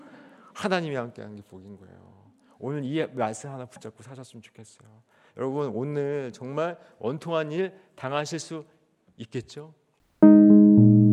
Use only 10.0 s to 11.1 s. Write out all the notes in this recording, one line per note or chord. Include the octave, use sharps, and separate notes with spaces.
G#3 D#4
G#3
A#2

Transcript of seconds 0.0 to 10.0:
하나님이 함께 하는 게 복인 거예요. 오늘 이 말씀 하나 붙잡고 사셨으면 좋겠어요. 여러분 오늘 정말 원통한 일 당하실 수 있겠죠?